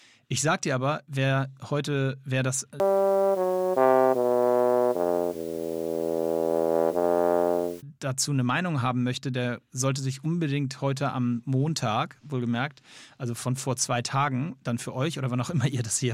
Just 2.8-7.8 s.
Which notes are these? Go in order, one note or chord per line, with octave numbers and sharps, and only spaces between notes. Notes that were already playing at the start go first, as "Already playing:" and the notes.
Already playing: G3
F#3
C3
B2
F2
E2
F2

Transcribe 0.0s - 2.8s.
Ich sag dir aber, wer heute, wer das